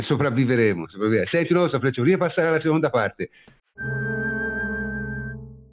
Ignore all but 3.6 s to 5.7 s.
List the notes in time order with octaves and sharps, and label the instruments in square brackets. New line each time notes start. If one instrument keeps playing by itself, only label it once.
[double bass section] C2 G#3 A3 [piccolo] G6